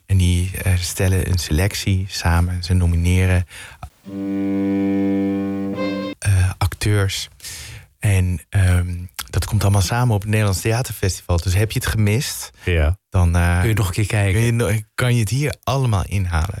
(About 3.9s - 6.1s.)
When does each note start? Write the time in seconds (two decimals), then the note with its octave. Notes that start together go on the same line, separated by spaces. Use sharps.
4.09 G2
5.76 C5